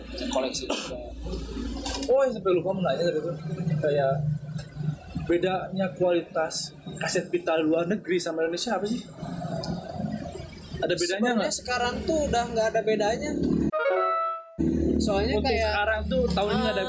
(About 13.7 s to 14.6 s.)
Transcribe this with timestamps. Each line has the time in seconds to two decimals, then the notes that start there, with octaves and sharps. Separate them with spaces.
13.73 D#5
13.79 A#4
13.85 C#5
13.90 F#4
13.96 E5